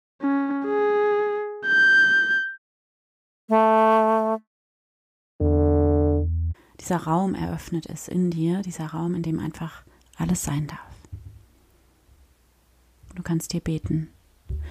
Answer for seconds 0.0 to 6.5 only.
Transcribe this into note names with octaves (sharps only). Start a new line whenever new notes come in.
C#4
G#4
G6
A3
E2 D3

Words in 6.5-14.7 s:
dieser Raum eröffnet ist in dir, dieser Raum, in dem einfach alles sein darf. Du kannst dir beten.